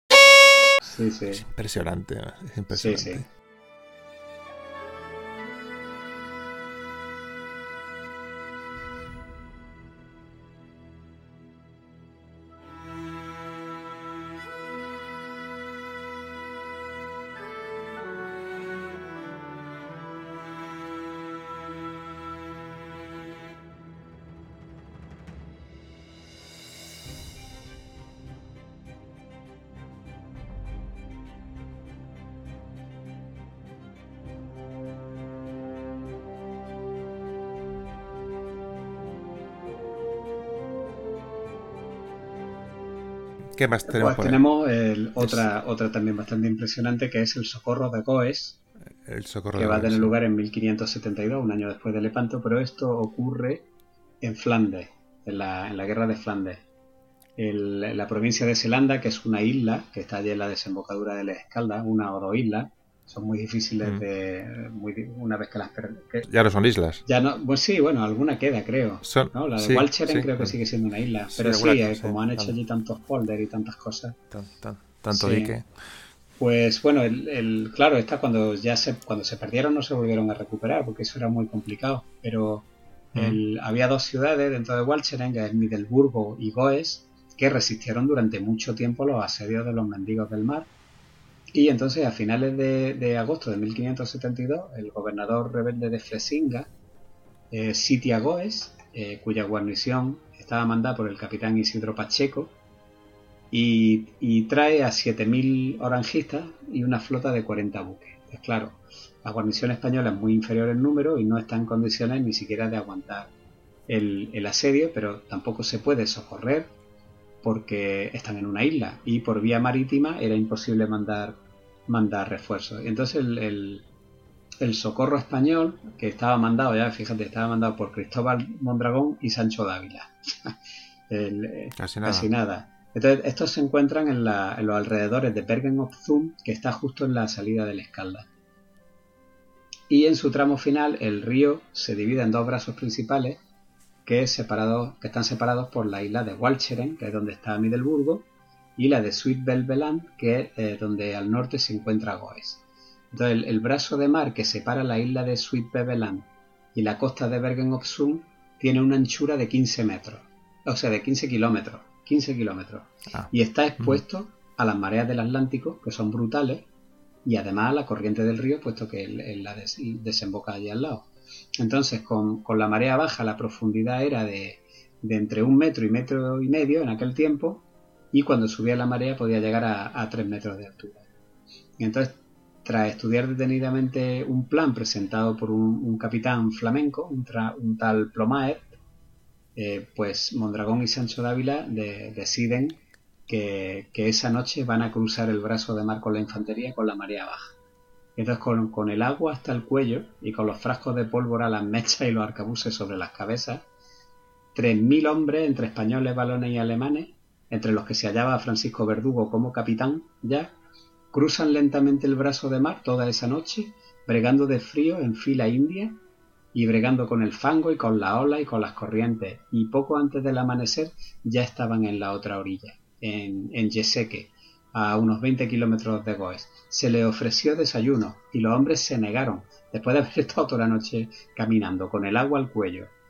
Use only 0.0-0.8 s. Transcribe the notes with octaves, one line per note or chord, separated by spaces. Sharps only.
C#5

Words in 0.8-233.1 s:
Sí, sí. Es impresionante, es impresionante. Sí, sí. ¿Qué más tenemos? Pues tenemos otra, otra también bastante impresionante que es el Socorro de Goes, el socorro que va a tener lugar en 1572, un año después de Lepanto, pero esto ocurre en Flandes, en la, en la guerra de Flandes. en la provincia de Zelanda, que es una isla que está allí en la desembocadura de la Escalda, una o dos islas, son muy difíciles mm. de una vez que las ya no son islas ya no pues sí bueno alguna queda creo ¿no? la de Walcheren creo que sigue siendo una isla pero sí, eh, como han hecho allí tantos polders y tantas cosas tanto dique pues bueno el, claro está cuando ya se cuando se perdieron no se volvieron a recuperar porque eso era muy complicado pero mm. había dos ciudades dentro de Walcheren que es Middelburgo y Goes que resistieron durante mucho tiempo los asedios de los mendigos del mar y entonces a finales de, agosto de 1572 el gobernador rebelde de Flesinga eh, sitia Goes, eh, cuya guarnición estaba mandada por el capitán Isidro Pacheco, y, trae a 7.000 orangistas y una flota de 40 buques. Es claro, la guarnición española es muy inferior en número y no está en condiciones ni siquiera de aguantar el asedio, pero tampoco se puede socorrer porque están en una isla y por vía marítima era imposible mandar mandar refuerzos. Y entonces el, el, socorro español, que estaba mandado, ya fíjate, estaba mandado por Cristóbal Mondragón y Sancho Dávila. Eh, casi, nada. Entonces, estos se encuentran en, la, en los alrededores de Bergen op Zoom, que está justo en la salida de la Escalda. Y en su tramo final el río se divide en dos brazos principales que, separados, que están separados por la isla de Walcheren, que es donde está Middelburgo, y la de Suidbelveland, que es eh, donde al norte se encuentra Goes. Entonces el, brazo de mar que separa la isla de Suidbelveland y la costa de Bergen-op-Zoom tiene una anchura de 15 metros, o sea, de 15 kilómetros, 15 kilómetros, ah. y está expuesto a las mareas del Atlántico, que son brutales, y además a la corriente del río, puesto que la desemboca allí al lado. Entonces, con, la marea baja, la profundidad era de, entre un metro y metro y medio en aquel tiempo, y cuando subía la marea podía llegar a, tres metros de altura. Entonces, tras estudiar detenidamente un plan presentado por un, capitán flamenco, un, tal Plomaer, eh, pues Mondragón y Sancho Dávila deciden que, esa noche van a cruzar el brazo de mar con la infantería con la marea baja. Entonces con, el agua hasta el cuello y con los frascos de pólvora, las mechas y los arcabuces sobre las cabezas, 3.000 hombres entre españoles, balones y alemanes, entre los que se hallaba Francisco Verdugo como capitán ya, cruzan lentamente el brazo de mar toda esa noche, bregando de frío en fila india y bregando con el fango y con la ola y con las corrientes, y poco antes del amanecer ya estaban en la otra orilla en, en Yeseque, a unos 20 kilómetros de Goes. Se le ofreció desayuno y los hombres se negaron, después de haber estado toda la noche caminando con el agua al cuello